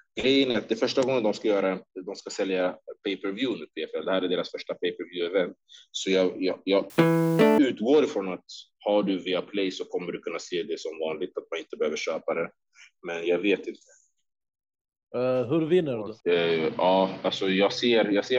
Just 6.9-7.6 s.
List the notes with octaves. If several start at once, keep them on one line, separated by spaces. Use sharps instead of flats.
E3
A3 D4